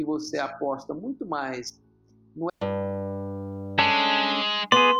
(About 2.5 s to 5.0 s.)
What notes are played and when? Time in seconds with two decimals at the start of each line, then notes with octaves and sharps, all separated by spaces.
2.61 G2
3.79 G#3 C#4 D4 A4
4.72 B3 G#4 D5 C6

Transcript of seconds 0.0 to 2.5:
você aposta muito mais no